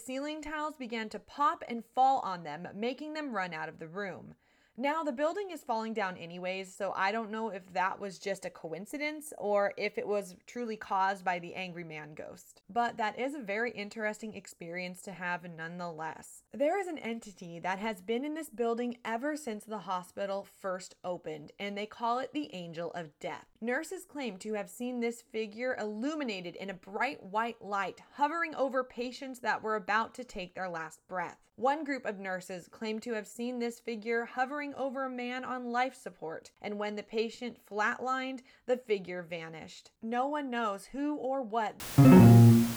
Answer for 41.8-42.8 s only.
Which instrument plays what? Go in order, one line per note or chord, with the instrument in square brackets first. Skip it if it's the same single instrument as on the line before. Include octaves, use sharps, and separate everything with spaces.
[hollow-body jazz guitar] C#3
C4
F#3
A#2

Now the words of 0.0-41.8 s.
ceiling tiles began to pop and fall on them, making them run out of the room. Now, the building is falling down anyways, so I don't know if that was just a coincidence or if it was truly caused by the angry man ghost. But that is a very interesting experience to have nonetheless. There is an entity that has been in this building ever since the hospital first opened, and they call it the Angel of Death. Nurses claim to have seen this figure illuminated in a bright white light hovering over patients that were about to take their last breath. One group of nurses claim to have seen this figure hovering over a man on life support, and when the patient flatlined, the figure vanished. No one knows who or what